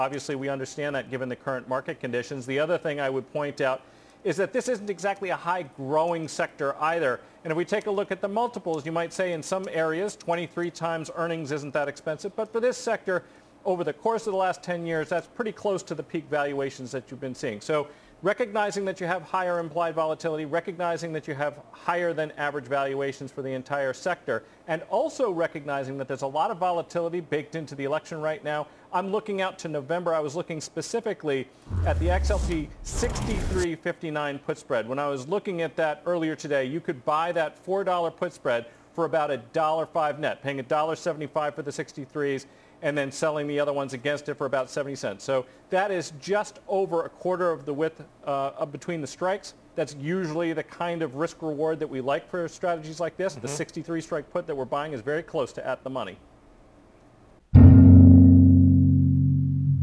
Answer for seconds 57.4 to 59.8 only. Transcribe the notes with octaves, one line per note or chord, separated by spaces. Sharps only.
F#2 C#3 A#3 C4